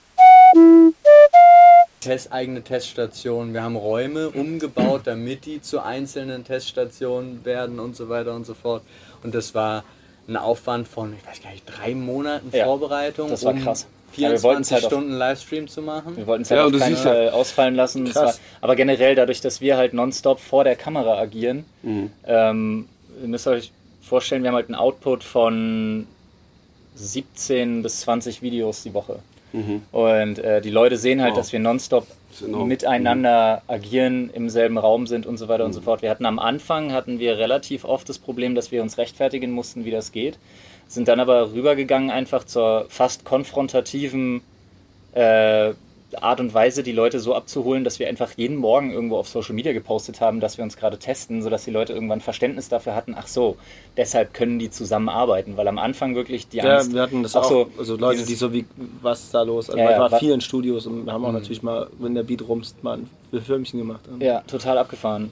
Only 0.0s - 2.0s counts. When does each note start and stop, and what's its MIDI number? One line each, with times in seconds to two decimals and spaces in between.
0.19 0.51 78
0.54 0.87 64
1.06 1.25 74
1.34 1.80 77